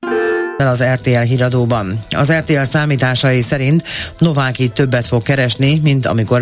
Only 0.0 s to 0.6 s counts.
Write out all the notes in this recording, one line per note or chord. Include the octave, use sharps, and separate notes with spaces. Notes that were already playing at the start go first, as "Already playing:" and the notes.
F4 G4 A4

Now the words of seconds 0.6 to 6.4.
el az RTL híradóban. Az RTL számításai szerint Novák így többet fog keresni, mint amikor